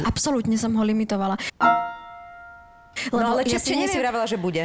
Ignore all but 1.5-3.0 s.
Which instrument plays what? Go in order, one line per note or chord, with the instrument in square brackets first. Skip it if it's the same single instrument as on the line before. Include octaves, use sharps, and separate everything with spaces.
[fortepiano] F5 A#5 E6 F6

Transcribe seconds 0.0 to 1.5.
A, absolútne som ho limitovala.